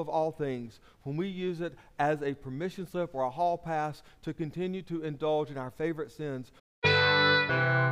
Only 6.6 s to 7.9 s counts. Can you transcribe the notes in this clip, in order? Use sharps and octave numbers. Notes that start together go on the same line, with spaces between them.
G2 D3 A4 B4
C3 E3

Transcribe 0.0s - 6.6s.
of all things when we use it as a permission slip or a hall pass to continue to indulge in our favorite sins